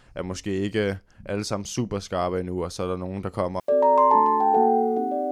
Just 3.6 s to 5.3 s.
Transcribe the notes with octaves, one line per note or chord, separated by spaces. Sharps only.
C4 F#4 A4 D5
A#5
C6
A3 D4 F#4 A4 A5
A5
G5
A#3 F#4 A4 F#5
C4 D#4 G4 F#5
D5